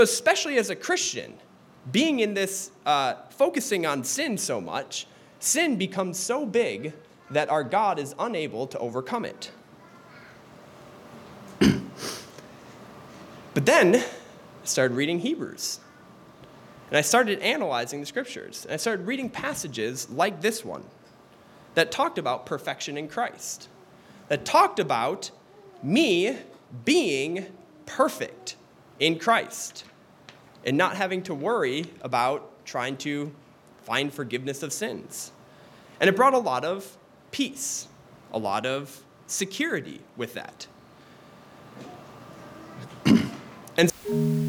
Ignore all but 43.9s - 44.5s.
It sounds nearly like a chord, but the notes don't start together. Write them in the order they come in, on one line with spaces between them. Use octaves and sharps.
G#4 A#3 D#3